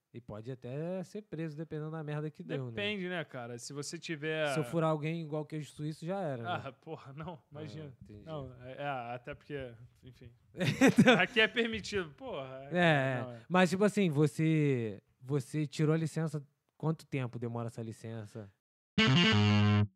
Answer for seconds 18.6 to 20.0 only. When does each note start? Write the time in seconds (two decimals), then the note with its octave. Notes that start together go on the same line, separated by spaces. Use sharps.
18.99 A3
19.07 C3
19.15 F3
19.24 A3
19.32 G#2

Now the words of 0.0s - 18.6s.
E pode até ser preso, dependendo da merda que deu, né? Depende, né, cara? Se você tiver. Se eu furar alguém igual que eu isso já era. né? Ah, porra, não, imagina. Ah. Não, é, é, até porque, enfim. Aqui é permitido, porra. É, não, é. mas tipo assim, você você tirou a licença quanto tempo demora essa licença?